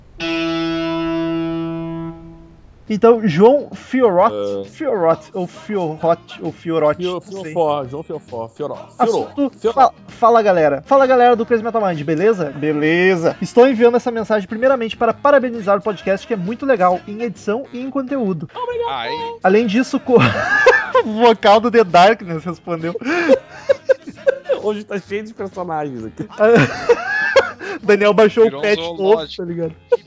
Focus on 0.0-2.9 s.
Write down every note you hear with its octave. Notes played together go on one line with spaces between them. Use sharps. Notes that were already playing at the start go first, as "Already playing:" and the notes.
E3 E4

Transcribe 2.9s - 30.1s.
Então, João Fiorot, Ah. Fiorot, ou Fiorot, ou Fiorot, Fio, fiofó, João Fiofó. Fioró. Assunto, Fioró. fa- fala galera, fala galera do Crazy Metal Mind, beleza? Beleza. Estou enviando essa mensagem primeiramente para parabenizar o podcast que é muito legal em edição e em conteúdo. Ai, Além disso, co- o vocal do The Darkness respondeu. Hoje tá cheio de personagens aqui. Daniel baixou Virou o um patch novo, tá ligado?